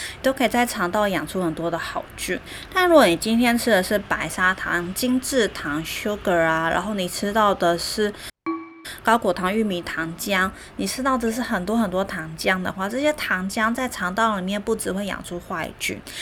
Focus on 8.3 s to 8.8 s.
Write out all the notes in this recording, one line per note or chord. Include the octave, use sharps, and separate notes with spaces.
E4